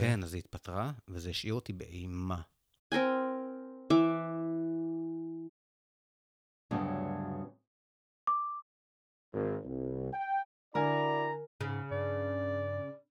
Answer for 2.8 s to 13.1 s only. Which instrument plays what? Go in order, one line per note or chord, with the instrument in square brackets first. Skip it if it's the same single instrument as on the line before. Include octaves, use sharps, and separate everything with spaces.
[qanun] C4 A#4 G5 G#5
E3 E5 D6
[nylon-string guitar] D2 G2 C#3 F#3 B3 D4
[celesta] D6
[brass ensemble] G#1
C2
G5
[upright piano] D3 G#5 [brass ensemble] E4 F#4 D5 [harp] A#4 [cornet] A#5
[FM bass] G#2 [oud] C#3
[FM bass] G2 [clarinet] D5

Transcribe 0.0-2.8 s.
כן, אז היא התפטרה, וזה השאיר אותי באימה.